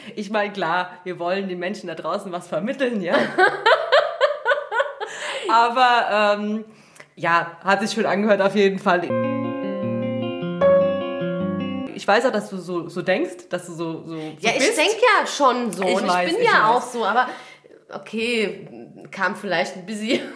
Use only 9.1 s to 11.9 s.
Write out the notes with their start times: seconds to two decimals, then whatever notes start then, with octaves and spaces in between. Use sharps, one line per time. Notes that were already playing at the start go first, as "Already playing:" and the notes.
Already playing: A#2 C5
9.24 C#4
9.44 F4
9.63 G3
9.83 A#2
10.02 C4
10.22 F4
10.42 F3
10.61 G2 C#5
10.81 C4
11.01 F4
11.21 F3
11.40 G2
11.60 C4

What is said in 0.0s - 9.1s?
Ich meine, klar, wir wollen den Menschen da draußen was vermitteln, ja. aber ähm, ja, hat sich schön angehört auf jeden Fall.